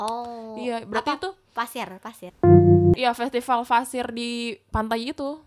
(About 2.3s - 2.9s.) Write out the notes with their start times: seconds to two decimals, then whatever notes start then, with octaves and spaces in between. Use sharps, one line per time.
2.44 G2 D#3 F#3 F4